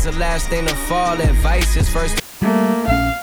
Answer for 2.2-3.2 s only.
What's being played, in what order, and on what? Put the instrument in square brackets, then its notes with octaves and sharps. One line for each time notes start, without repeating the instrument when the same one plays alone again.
[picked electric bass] G3 [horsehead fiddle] A3 A#3
[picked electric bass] A#1 C#4 [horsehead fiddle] F5